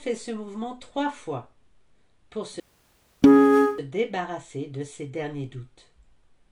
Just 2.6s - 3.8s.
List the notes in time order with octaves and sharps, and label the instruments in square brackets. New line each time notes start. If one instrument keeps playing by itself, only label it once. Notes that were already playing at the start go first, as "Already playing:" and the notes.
[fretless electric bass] C#4 [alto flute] G#4